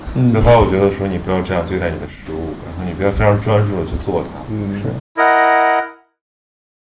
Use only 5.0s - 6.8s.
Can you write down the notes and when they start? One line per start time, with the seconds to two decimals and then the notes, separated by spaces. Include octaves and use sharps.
5.17 E4 A#4 D#5 F#5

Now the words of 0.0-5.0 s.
嗯。所以后来我觉得说你不要这样对待你的食物，然后你不要非常专注的去做它。嗯是。